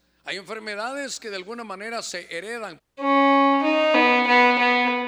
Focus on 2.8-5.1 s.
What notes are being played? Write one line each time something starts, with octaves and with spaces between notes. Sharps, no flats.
C#4
D#4
B3
B3
B3